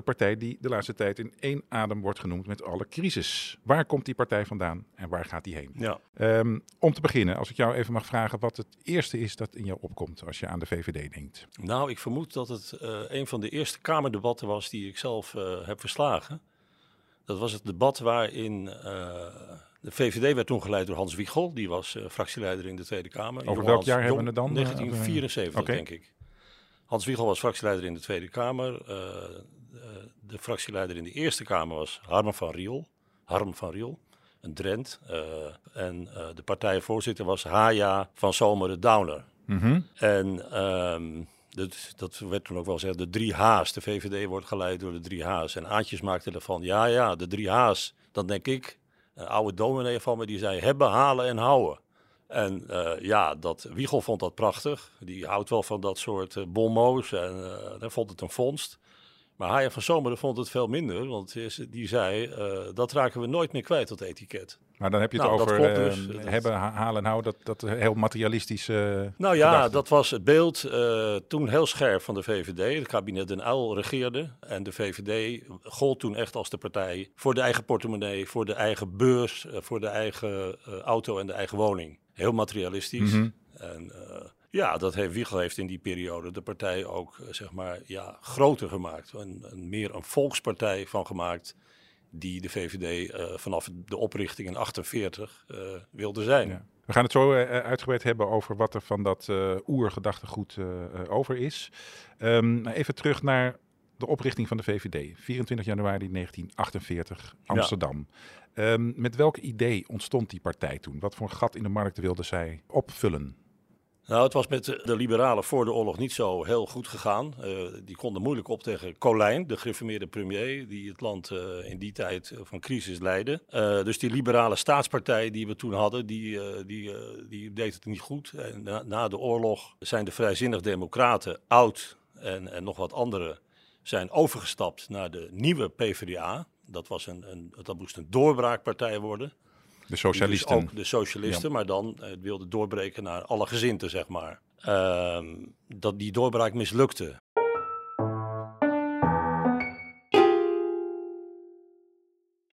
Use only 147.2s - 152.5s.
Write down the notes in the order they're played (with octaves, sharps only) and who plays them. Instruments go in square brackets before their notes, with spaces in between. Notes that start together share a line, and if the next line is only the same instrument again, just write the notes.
[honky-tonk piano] A#4
E6
A2
D4
E2
B3
C#7
[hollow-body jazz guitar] F4 G4 G#4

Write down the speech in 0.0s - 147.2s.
partij die de laatste tijd in één adem wordt genoemd met alle crisis. Waar komt die partij vandaan en waar gaat die heen? Ja. Ehm, om te beginnen, als ik jou even mag vragen wat het eerste is dat in jou opkomt als je aan de VVD denkt. Nou, ik vermoed dat het eh, een van de eerste Kamerdebatten was die ik zelf eh, heb verslagen. Dat was het debat waarin eh, de VVD werd toen geleid door Hans Wiegel. Die was eh, fractieleider in de Tweede Kamer. Over welk Hans- jaar jong- hebben we het dan? 1974, Oké. denk ik. Hans Wiegel was fractieleider in de Tweede Kamer. Eh, eh, de fractieleider in de Eerste Kamer was Harm van Riel. Harm van Riel, een Drent. Eh, en eh, de partijvoorzitter was Haya van Zomeren Downer. En ehm, dat, dat werd toen ook wel gezegd, de drie H's. De VVD wordt geleid door de drie H's. En Aantjes maakte ervan, ja, ja, de drie H's. Dan denk ik, een oude dominee van me, die zei hebben, halen en houden. En eh, ja, dat, Wiegel vond dat prachtig. Die houdt wel van dat soort bonmo's en eh vond het een vondst. Maar Haya van Zomeren vond het veel minder, want die- zei, eh, dat raken we nooit meer kwijt, dat etiket. Maar dan heb je het Nou, over dus. Dat- hebben, ha- halen en houden, dat, dat heel materialistisch. eh, Nou ja, gedachte. dat was het beeld eh, toen heel scherp van de VVD. Het kabinet Den Uyl regeerde. En de VVD gold toen echt als de partij voor de eigen portemonnee, voor de eigen beurs, voor de eigen auto en de eigen woning. Heel materialistisch. Mhm. En ja, dat heeft Wiegel heeft in die periode de partij ook eh, zeg maar ja, groter gemaakt. En, en meer een volkspartij van gemaakt die de VVD eh, vanaf de oprichting in 48 eh, wilde zijn. Ja. We gaan het zo uitgebreid hebben over wat er van dat oergedachtegoed over is. Ehm, even terug naar de oprichting van de VVD. 24 januari 1948, Amsterdam. Ehm, met welk idee ontstond die partij toen? Wat voor gat in de markt wilde zij opvullen? Nou, het was met de, liberalen voor de oorlog niet zo heel goed gegaan. Eh, die konden moeilijk op tegen Colijn, de gereformeerde premier, die het land eh, in die tijd eh, van crisis leidde. Dus die liberale staatspartij die we toen hadden, die, die, die deed het niet goed. En na, de oorlog zijn de vrijzinnig democraten, oud en, en nog wat andere, zijn overgestapt naar de nieuwe PvdA. Dat, was een, een, dat moest een doorbraakpartij worden. De Dus socialisten. ook de socialisten, maar dan eh, wilde doorbreken naar alle gezinten, zeg maar. Ehm, dat die doorbraak mislukte,